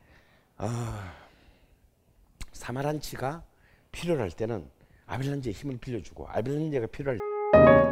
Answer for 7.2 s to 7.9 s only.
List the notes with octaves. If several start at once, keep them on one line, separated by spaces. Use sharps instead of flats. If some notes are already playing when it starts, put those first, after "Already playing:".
Already playing: G#4
E1 D#2 C#3 D#5
C#5